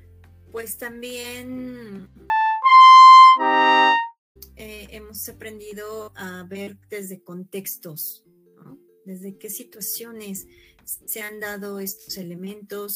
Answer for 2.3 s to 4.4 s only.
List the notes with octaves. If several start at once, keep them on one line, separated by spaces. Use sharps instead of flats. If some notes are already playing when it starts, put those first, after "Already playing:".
Already playing: A5
C6
C4 D#4 G4 A#5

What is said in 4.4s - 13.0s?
eh, hemos aprendido a ver desde contextos. Desde qué situaciones se han dado estos elementos,